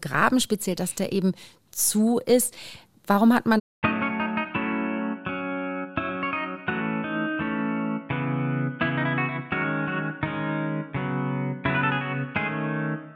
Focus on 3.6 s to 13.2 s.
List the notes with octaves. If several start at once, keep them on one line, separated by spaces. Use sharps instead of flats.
F#3 A3 C#4 D#4 D#5
C#4 C#5
D#4
D#4
F#3 A3 C#4 E4
F#3 C#4
F#3 C#4 E4
C#5
D#4 D#5
E3 F#3 A3 C#4 F#4
D#4
E3 A3 C#4
C#3 E3 B3
C#3 E3 B3 E4
D#4
E4
F#4
E4
D#3 F#3 G#3 C#4 F#4
F#3 F#4
D#3 G#3 C#4 D#4
C#3 F#3 B3
C#3 F#3 B3 E4
B4
A4
G#4
F#3 F#4
D#3 G#3 A3 C#4 G#4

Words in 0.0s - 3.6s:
Graben speziell, dass der eben zu ist. Warum hat man